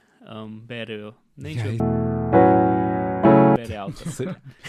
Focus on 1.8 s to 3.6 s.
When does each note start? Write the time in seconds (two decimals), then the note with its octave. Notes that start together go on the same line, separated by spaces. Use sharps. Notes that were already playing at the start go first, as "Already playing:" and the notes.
Already playing: E2 B2 A3
2.33 A2 F#3 C#4 F#4 B4
3.23 C#3 F#3 A3 C#4 E4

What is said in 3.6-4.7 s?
bere avto.